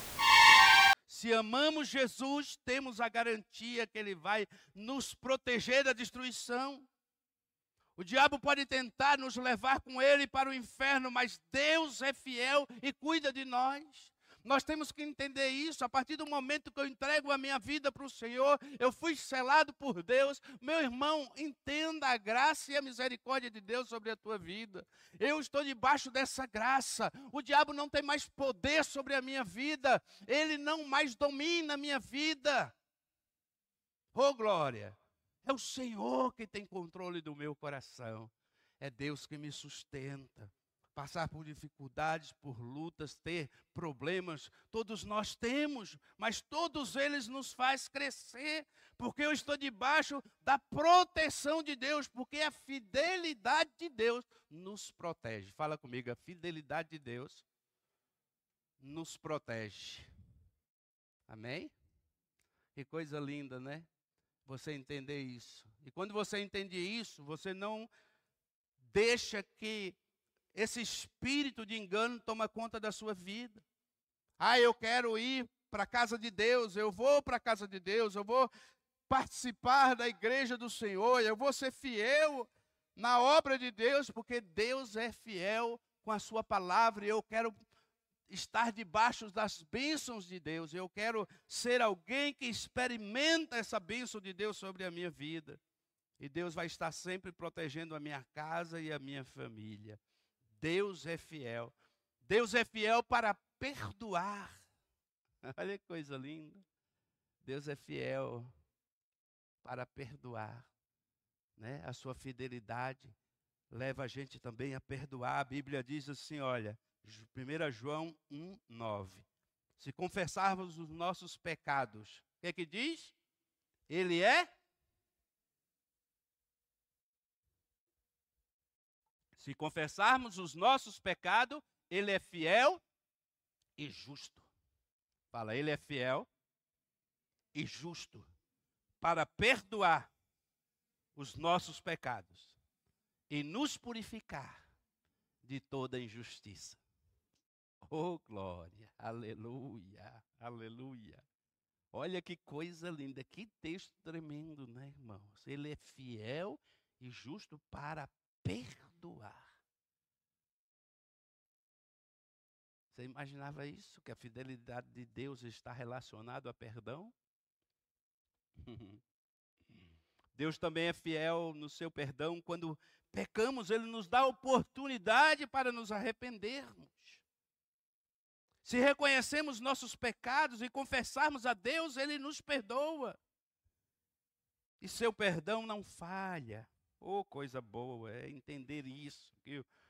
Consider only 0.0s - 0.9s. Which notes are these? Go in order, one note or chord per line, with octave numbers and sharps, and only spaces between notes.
A5 A#5 C6 C#6
G5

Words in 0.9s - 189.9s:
Se amamos Jesus, temos a garantia que Ele vai nos proteger da destruição. O diabo pode tentar nos levar com ele para o inferno, mas Deus é fiel e cuida de nós. Nós temos que entender isso. A partir do momento que eu entrego a minha vida para o Senhor, eu fui selado por Deus. Meu irmão, entenda a graça e a misericórdia de Deus sobre a tua vida. Eu estou debaixo dessa graça. O diabo não tem mais poder sobre a minha vida. Ele não mais domina a minha vida. Oh, glória! É o Senhor que tem controle do meu coração. É Deus que me sustenta passar por dificuldades, por lutas, ter problemas, todos nós temos, mas todos eles nos faz crescer, porque eu estou debaixo da proteção de Deus, porque a fidelidade de Deus nos protege. Fala comigo, a fidelidade de Deus nos protege. Amém? Que coisa linda, né? Você entender isso. E quando você entende isso, você não deixa que esse espírito de engano toma conta da sua vida. Ah, eu quero ir para a casa de Deus, eu vou para a casa de Deus, eu vou participar da igreja do Senhor, eu vou ser fiel na obra de Deus, porque Deus é fiel com a sua palavra e eu quero estar debaixo das bênçãos de Deus, eu quero ser alguém que experimenta essa bênção de Deus sobre a minha vida. E Deus vai estar sempre protegendo a minha casa e a minha família. Deus é fiel. Deus é fiel para perdoar. Olha que coisa linda. Deus é fiel para perdoar. Né? A sua fidelidade leva a gente também a perdoar. A Bíblia diz assim: olha, 1 João 1, 9. Se confessarmos os nossos pecados, o que é que diz? Ele é Se confessarmos os nossos pecados, Ele é fiel e justo. Fala, Ele é fiel e justo para perdoar os nossos pecados e nos purificar de toda injustiça. Oh, glória, aleluia, aleluia. Olha que coisa linda, que texto tremendo, né, irmãos? Ele é fiel e justo para perdoar. Você imaginava isso? Que a fidelidade de Deus está relacionada a perdão? Deus também é fiel no seu perdão. Quando pecamos, Ele nos dá oportunidade para nos arrependermos. Se reconhecemos nossos pecados e confessarmos a Deus, Ele nos perdoa. E seu perdão não falha. Oh, coisa boa é entender isso, que